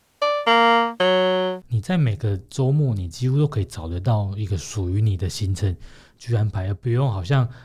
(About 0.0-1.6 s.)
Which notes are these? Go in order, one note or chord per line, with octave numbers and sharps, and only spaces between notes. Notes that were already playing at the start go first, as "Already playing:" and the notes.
D5
A#3
F#3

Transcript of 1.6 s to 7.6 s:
你在每个周末，你几乎都可以找得到一个属于你的行程去安排，而不用好像